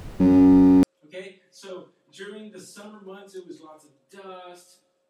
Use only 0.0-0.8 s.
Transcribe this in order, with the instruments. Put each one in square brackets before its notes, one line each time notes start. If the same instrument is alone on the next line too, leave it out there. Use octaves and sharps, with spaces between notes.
[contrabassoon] F#2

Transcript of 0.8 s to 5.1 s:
Okay? So during the summer months, it was lots of dust.